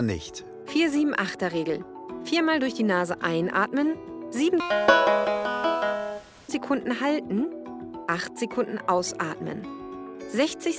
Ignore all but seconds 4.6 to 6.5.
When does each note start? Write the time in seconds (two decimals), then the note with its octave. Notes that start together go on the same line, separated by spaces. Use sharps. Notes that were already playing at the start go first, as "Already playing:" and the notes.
Already playing: F4
4.70 G#3
4.88 E4 B4 C#5
5.07 G#3
5.27 G#3
5.45 B3
5.64 E4
5.82 G#3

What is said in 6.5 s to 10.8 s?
Sekunden halten, 8 Sekunden ausatmen. 60